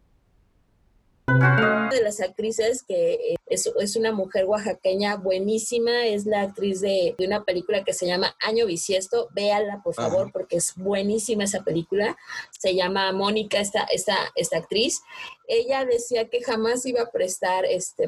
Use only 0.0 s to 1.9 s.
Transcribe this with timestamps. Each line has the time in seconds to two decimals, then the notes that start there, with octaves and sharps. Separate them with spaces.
1.28 C3 B4
1.41 C#4 F#4 C5
1.58 A3 D#5 F5